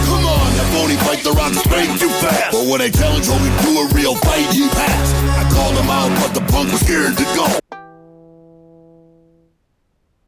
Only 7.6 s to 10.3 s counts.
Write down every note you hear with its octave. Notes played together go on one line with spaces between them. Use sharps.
E3 G4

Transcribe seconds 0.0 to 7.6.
Come on, that phony fight the rock straight too fast. But when I challenge Hogan to do a real fight, he passed. I called him out, but the punk was scared to go.